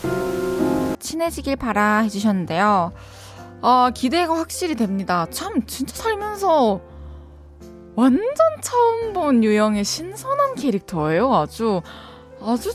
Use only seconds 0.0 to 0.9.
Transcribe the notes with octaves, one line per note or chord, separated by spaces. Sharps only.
C3 F#3 C4 F4
F2 D#3 G#3 C4 F4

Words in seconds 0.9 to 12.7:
친해지길 바라 해주셨는데요. 아, 기대가 확실히 됩니다. 참, 진짜 살면서 완전 처음 본 유형의 신선한 캐릭터예요. 아주, 아주